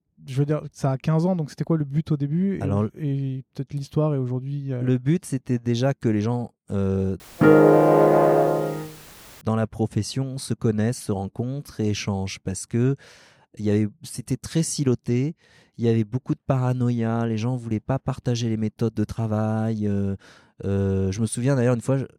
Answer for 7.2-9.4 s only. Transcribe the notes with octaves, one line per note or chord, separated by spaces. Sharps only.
C#2 B2 D#3 F3 G#3 A#4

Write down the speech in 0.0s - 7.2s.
Je veux dire, ça a 15 ans, donc c'était quoi le but au début? Alors, Et, peut-être l'histoire et aujourd'hui euh, Le but, c'était déjà que les gens euh,